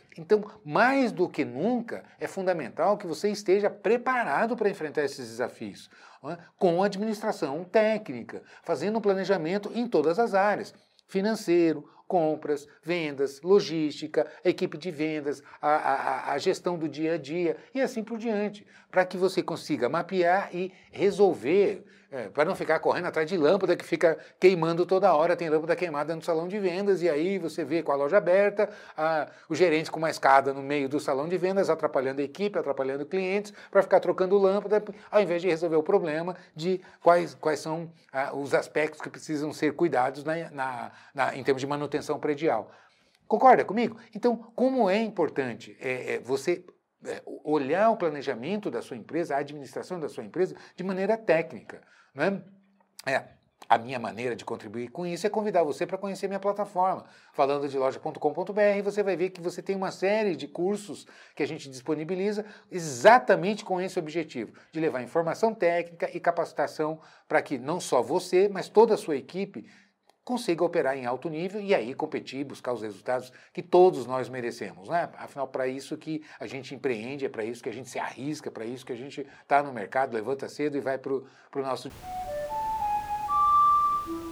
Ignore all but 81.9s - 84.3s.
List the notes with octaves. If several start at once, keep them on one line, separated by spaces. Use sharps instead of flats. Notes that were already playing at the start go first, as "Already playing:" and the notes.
F#5
D5
A5
G#5
D6
E4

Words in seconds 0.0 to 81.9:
Então, mais do que nunca, é fundamental que você esteja preparado para enfrentar esses desafios, é? com administração técnica, fazendo um planejamento em todas as áreas financeiro, compras, vendas, logística, equipe de vendas, a, a, a, gestão do dia a dia e assim por diante, para que você consiga mapear e resolver, é, para não ficar correndo atrás de lâmpada que fica queimando toda hora, tem lâmpada queimada no salão de vendas e aí você vê com a loja aberta, a, o gerente com uma escada no meio do salão de vendas, atrapalhando a equipe, atrapalhando clientes, para ficar trocando lâmpada, ao invés de resolver o problema de quais, quais são os aspectos que precisam ser cuidados na, na, na em termos de manutenção manutenção predial. Concorda comigo? Então, como é importante é, é você é, olhar o planejamento da sua empresa, a administração da sua empresa, de maneira técnica. Né? É, a minha maneira de contribuir com isso é convidar você para conhecer minha plataforma, falando de loja.com.br. Você vai ver que você tem uma série de cursos que a gente disponibiliza exatamente com esse objetivo, de levar informação técnica e capacitação para que não só você, mas toda a sua equipe consiga operar em alto nível e aí competir, buscar os resultados que todos nós merecemos. Né? Afinal, para isso que a gente empreende, é para isso que a gente se arrisca, para isso que a gente está no mercado, levanta cedo e vai para o nosso